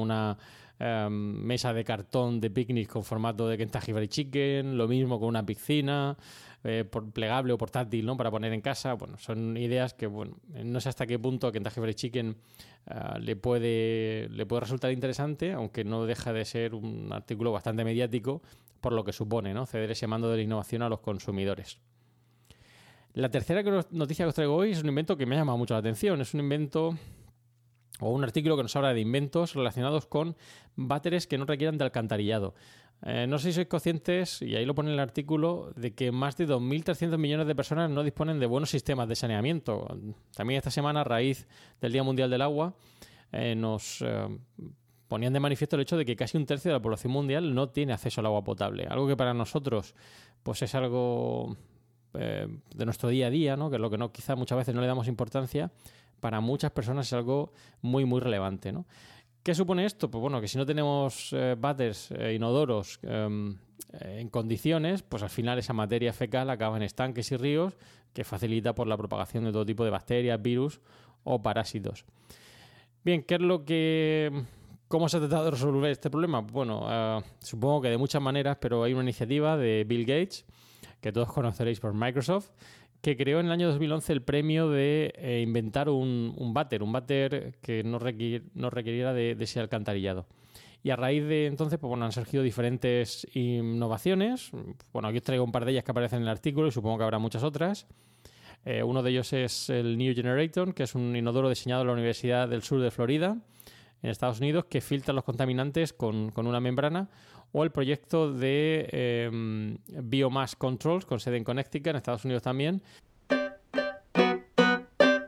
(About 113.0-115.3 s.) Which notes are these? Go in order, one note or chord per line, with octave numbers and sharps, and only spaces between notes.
C4 G4 D5
C4 G4 D5
F#3 B3 F#4 B4
F#3 B3 F#4 B4
C4 G4 D5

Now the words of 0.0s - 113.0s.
una um, mesa de cartón de picnic con formato de Kentucky Fried Chicken, lo mismo con una piscina eh, por- plegable o portátil, ¿no? Para poner en casa. Bueno, son ideas que, bueno, no sé hasta qué punto Kentucky Fried Chicken ah, le, puede, le puede resultar interesante, aunque no deja de ser un artículo bastante mediático por lo que supone, ¿no? Ceder ese mando de la innovación a los consumidores. La tercera noticia que os traigo hoy es un invento que me ha llamado mucho la atención. Es un invento o un artículo que nos habla de inventos relacionados con váteres que no requieran de alcantarillado. Eh, no sé si sois conscientes, y ahí lo pone el artículo, de que más de 2.300 millones de personas no disponen de buenos sistemas de saneamiento. También esta semana, a raíz del Día Mundial del Agua, eh, nos eh, ponían de manifiesto el hecho de que casi un tercio de la población mundial no tiene acceso al agua potable. Algo que para nosotros pues es algo eh, de nuestro día a día, ¿no? que es lo que no, quizá muchas veces no le damos importancia, para muchas personas es algo muy, muy relevante. ¿no? ¿Qué supone esto? Pues bueno, que si no tenemos eh, váteres eh, inodoros em, eh, en condiciones, pues al final esa materia fecal acaba en estanques y ríos, que facilita por la propagación de todo tipo de bacterias, virus o parásitos. Bien, ¿qué es lo que... ¿Cómo se ha tratado de resolver este problema? Bueno, eh, supongo que de muchas maneras, pero hay una iniciativa de Bill Gates, que todos conoceréis por Microsoft, que creó en el año 2011 el premio de eh, inventar un, un váter, un váter que no, requir- no requiriera de, de ese alcantarillado. Y a raíz de entonces, pues bueno, han surgido diferentes innovaciones. Bueno, aquí os traigo un par de ellas que aparecen en el artículo y supongo que habrá muchas otras. Eh, uno de ellos es el New Generator, que es un inodoro diseñado en la Universidad del Sur de Florida, en Estados Unidos, que filtra los contaminantes con, con una membrana. O el proyecto de eh, Biomass Controls, con sede en Connecticut, en Estados Unidos también,